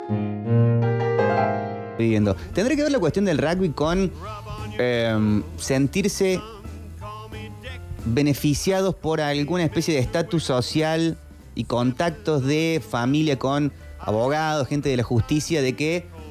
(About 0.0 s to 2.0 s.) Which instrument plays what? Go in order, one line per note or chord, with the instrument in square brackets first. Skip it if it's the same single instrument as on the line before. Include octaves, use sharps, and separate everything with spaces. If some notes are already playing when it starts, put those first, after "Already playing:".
Already playing: [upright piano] F4 G#4
[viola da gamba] G#2
A#2
[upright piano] G4 A#4
G4 A#4
[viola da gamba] G#2 [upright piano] G#4 C5
[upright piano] F5
E5 G5